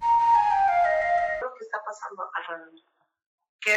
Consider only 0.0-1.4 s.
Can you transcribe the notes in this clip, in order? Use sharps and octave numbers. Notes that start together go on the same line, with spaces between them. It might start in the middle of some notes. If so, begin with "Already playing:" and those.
A#5
A#5
G#5
G5
F5
D#5
F5
D#5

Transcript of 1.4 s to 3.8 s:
lo que está pasando alrededor. Que